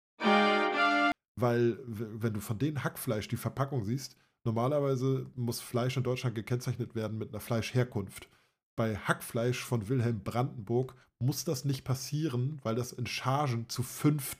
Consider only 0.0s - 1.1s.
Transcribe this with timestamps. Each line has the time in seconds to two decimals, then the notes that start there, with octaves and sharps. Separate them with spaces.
0.22 G#3 D#4 F#4 D5 F5 G5
0.72 D4 D5 F5